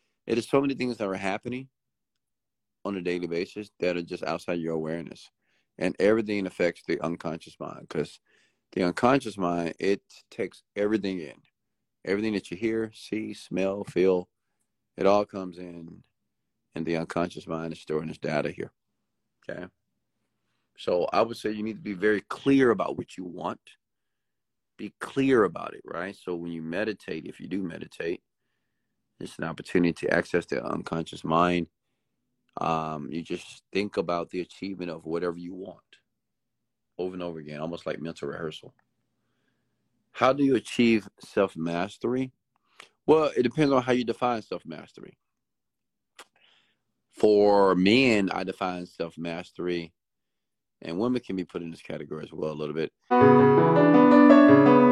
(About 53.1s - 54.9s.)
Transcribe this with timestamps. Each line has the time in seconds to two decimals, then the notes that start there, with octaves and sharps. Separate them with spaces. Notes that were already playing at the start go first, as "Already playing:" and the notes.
Already playing: B3 F#4
53.21 C#3
53.39 C#3
53.57 E3
53.76 D4
53.94 B3
54.11 D4
54.29 D4 C#5 E5
54.48 C#3
54.66 B3